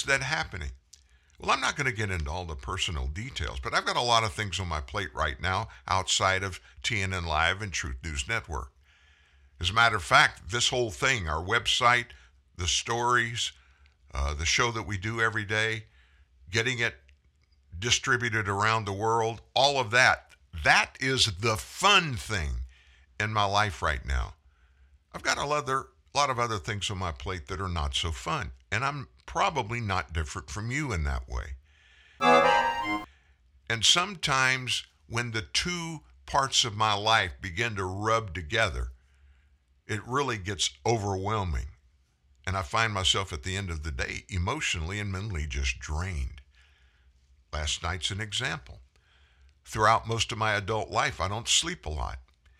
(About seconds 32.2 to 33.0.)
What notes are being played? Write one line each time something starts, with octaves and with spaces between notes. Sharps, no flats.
E3 B3 G#4 C#5 D6 E6
C5 D5 G5 G#5 A#5 B5
A#5
G#2 C6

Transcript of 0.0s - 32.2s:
that happening? Well, I'm not going to get into all the personal details, but I've got a lot of things on my plate right now outside of TNN Live and Truth News Network. As a matter of fact, this whole thing, our website, the stories, uh, the show that we do every day, getting it distributed around the world, all of that, that is the fun thing in my life right now. I've got a lot of other things on my plate that are not so fun, and I'm probably not different from you in that way.